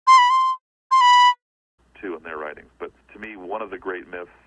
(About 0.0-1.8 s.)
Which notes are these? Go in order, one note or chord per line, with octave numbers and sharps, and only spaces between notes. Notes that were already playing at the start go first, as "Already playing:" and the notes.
C6
B5
C6
C6
B5